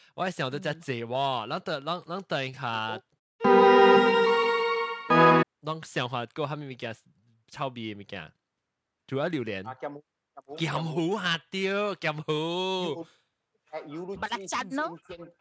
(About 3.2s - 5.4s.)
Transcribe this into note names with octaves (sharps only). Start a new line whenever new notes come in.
G3 B3 A#4
C#6
E3 B3 F#4 D#5 G#5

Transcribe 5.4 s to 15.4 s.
让想法个系咪物件臭味嘅物件，主要榴莲，咸糊下掉，咸糊，不拉真咯。